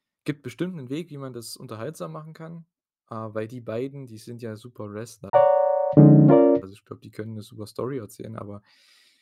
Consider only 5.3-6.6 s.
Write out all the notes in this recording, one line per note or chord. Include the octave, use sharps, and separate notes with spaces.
C#5 D5 F#5 A#5
D3 F3 G#3 C#4 D#4
C#4 F4 A#4 D5